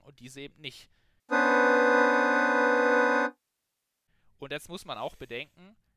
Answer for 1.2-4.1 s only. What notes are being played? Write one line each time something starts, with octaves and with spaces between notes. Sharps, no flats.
B3 C#4 D4 B4 C5 D#6